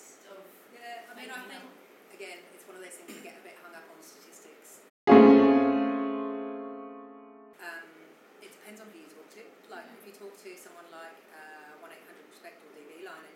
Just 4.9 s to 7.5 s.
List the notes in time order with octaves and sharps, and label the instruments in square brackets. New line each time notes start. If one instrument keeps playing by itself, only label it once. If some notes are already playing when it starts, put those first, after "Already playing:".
[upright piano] A3 C4 C#4 F4 G#4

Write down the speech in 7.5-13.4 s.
Um, it depends on who you talk to. Like, if you talk to someone like uh, 1 800 Respect or DV line and